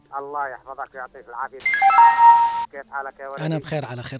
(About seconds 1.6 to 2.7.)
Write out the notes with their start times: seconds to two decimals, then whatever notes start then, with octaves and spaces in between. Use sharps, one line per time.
1.65 C7
1.74 G#6
1.82 G5
1.90 E6
1.98 A#5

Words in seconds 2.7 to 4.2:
كيف حالك يا ولدي؟ أنا بخير على خير.